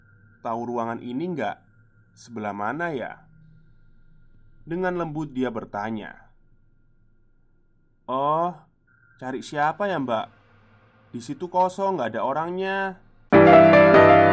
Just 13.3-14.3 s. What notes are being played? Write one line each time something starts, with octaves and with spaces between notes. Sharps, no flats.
G2 E3 G3 D5
F5
E5
D5
G2 E3 G3 D#5
F5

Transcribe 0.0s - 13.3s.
tahu ruangan ini nggak? Sebelah mana ya? Dengan lembut dia bertanya Oh, cari siapa ya mbak? Di situ kosong nggak ada orangnya